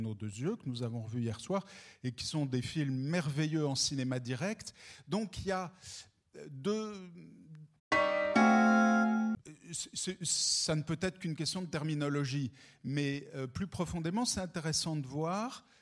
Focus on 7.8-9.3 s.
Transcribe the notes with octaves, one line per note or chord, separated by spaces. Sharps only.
G3 D#4 C#6 B6
A3 C4 F#4 F5 G#5